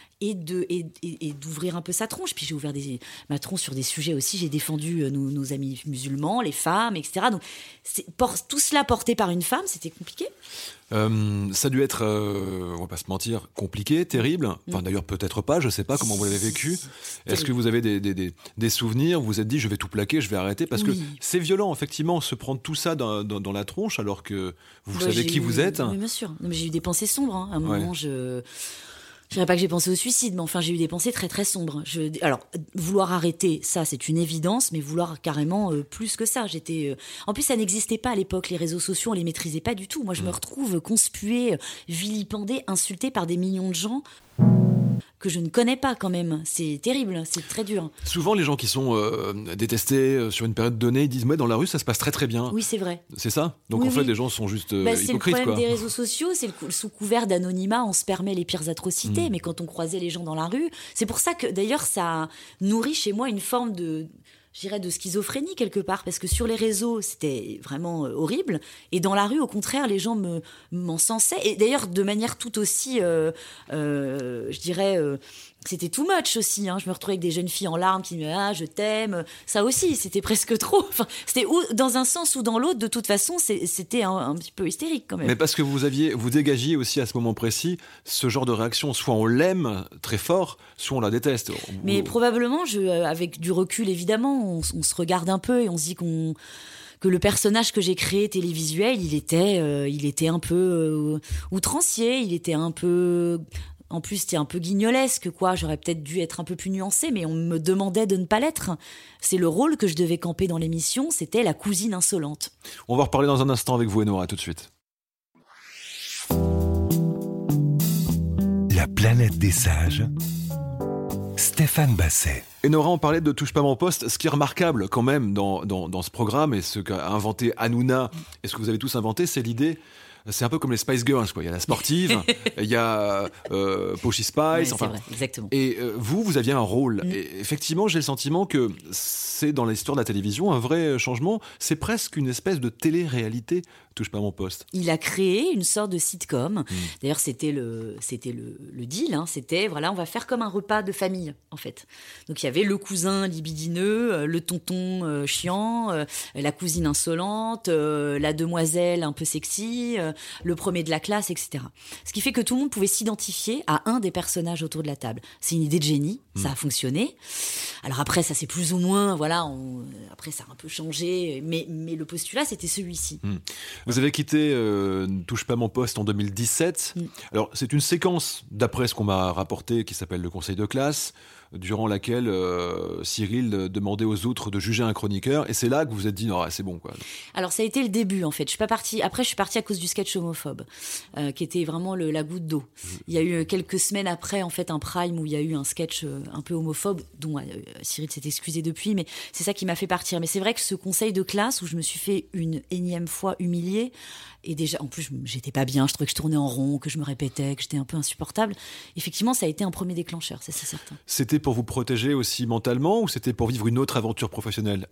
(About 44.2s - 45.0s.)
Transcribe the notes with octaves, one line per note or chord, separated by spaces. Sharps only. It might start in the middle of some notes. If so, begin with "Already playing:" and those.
B2 D3 E3 F#3 G#3 A#3